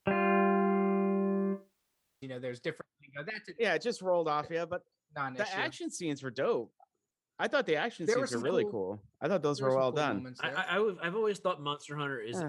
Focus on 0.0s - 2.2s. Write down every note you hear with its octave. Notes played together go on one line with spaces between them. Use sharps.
G3 F4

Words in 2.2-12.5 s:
You know, there's different. You know, that's a yeah it just rolled off Yeah, but non-issue. the action scenes were dope i thought the action There scenes were some really cool- cool i thought those were were well cool done I, there. I, I've I've always thought Monster Hunter is, Yeah.